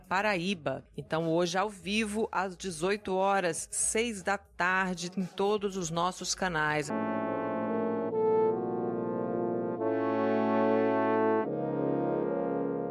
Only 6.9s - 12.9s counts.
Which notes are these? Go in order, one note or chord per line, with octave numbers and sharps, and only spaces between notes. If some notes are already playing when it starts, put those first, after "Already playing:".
Already playing: A#1 A2 A3 C#4
C5
A#4
C2 A#2 F3 A3 A4
F#4
F4
F4
A2 A3 C#4
F#4
C#2 C#3 F3 A#3 D#4
C#4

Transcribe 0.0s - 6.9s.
Paraíba. Então, hoje, ao vivo, às 18 horas, 6 da tarde, em todos os nossos canais,